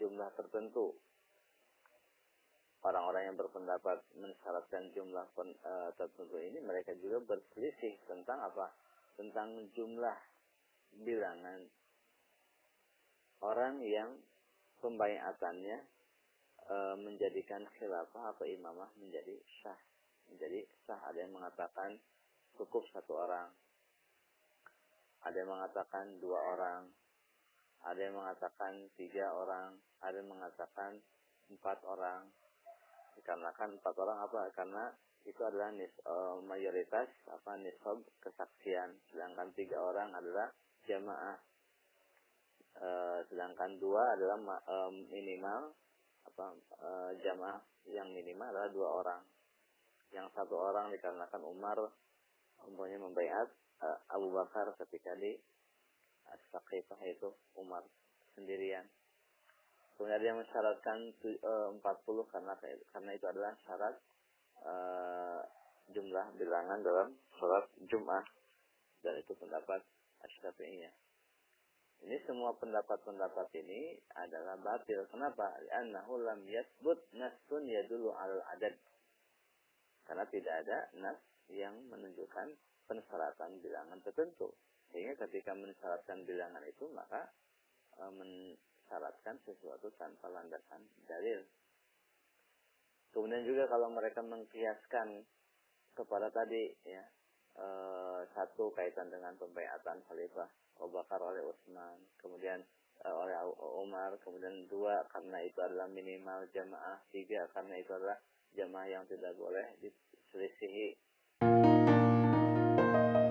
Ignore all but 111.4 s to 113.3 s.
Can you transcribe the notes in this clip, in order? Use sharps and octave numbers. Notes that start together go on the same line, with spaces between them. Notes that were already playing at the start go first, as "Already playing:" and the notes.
A#2 F4
D#4
A#2 D4
D4
A#2 D#4
F4
A#2 C5
D#5
D#5